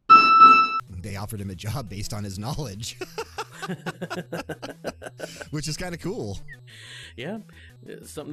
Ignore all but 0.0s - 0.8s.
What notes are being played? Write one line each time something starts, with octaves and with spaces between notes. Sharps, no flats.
E6
E6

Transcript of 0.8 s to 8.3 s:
they offered him a job based on his knowledge, which is kind of cool. Yeah, something